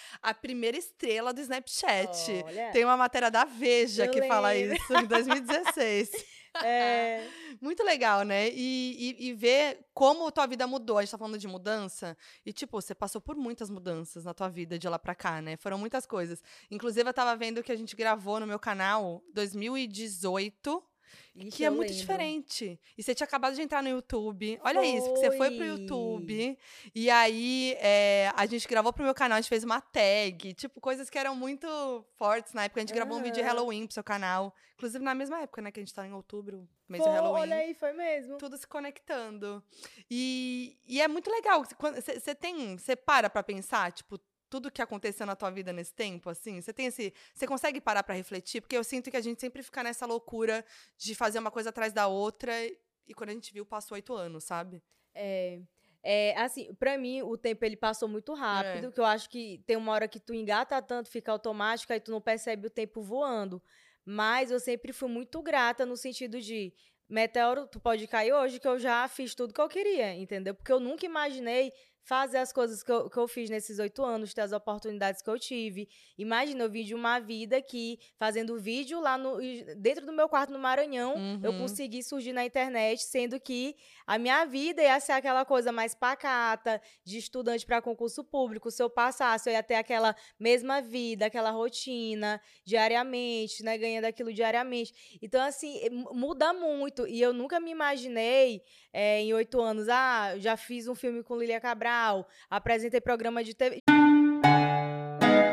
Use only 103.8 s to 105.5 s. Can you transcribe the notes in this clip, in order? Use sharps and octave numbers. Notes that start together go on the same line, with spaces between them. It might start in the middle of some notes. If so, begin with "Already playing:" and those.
D4
D3 F#5 G#5
G#3 B3 D#4 F5